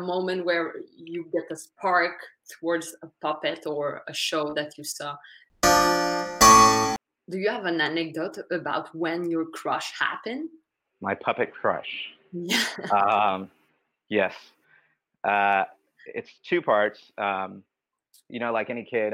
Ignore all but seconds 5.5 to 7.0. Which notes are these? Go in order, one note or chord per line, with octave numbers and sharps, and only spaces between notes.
F3 D4
A2 C#4 A5 B5 C#6 D6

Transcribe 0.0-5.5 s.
moment where you get a spark towards a puppet or a show that you saw.